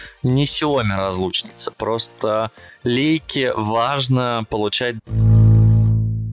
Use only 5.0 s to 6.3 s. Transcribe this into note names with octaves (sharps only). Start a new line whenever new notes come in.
A1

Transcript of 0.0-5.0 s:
Не Xiaomi разлучница, просто лейке важно получать